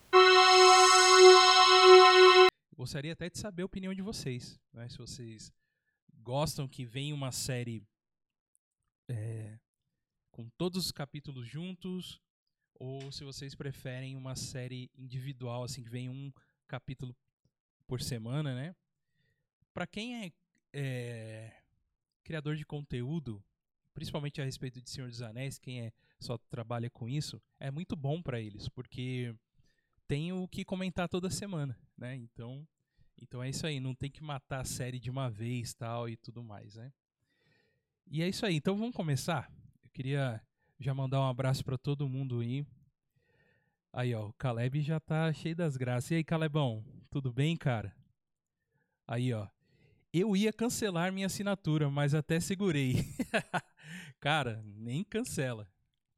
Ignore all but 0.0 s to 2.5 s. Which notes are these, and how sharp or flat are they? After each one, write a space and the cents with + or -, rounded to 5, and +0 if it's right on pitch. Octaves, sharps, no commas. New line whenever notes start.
F#4 +0 C6 +0 E6 +0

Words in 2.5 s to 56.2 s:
Gostaria até de saber a opinião de vocês, né? Se vocês gostam que venha uma série é, com todos os capítulos juntos, ou se vocês preferem uma série individual, assim, que vem um capítulo por semana, né? Para quem é, é, criador de conteúdo, principalmente a respeito de Senhor dos Anéis, quem é, só trabalha com isso, é muito bom para eles, porque tem o que comentar toda semana, né? Então, então é isso aí, não tem que matar a série de uma vez, tal e tudo mais, né? E é isso aí. Então vamos começar. Queria já mandar um abraço para todo mundo aí. Aí, ó, o Caleb já tá cheio das graças. E aí, Calebão, tudo bem, cara? Aí, ó. Eu ia cancelar minha assinatura, mas até segurei. cara, nem cancela.